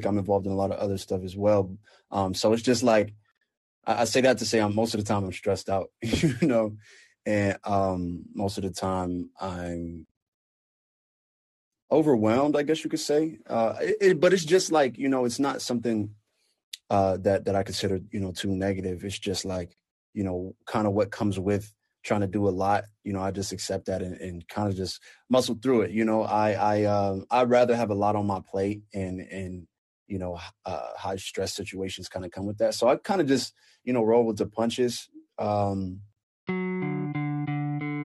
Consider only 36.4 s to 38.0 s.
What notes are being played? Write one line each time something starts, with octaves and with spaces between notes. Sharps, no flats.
F#3
D3
D3
D3
D3